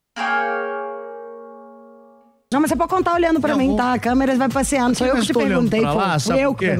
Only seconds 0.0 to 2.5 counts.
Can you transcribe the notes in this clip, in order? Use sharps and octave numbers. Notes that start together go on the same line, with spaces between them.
A#3 G#4 C#5 G5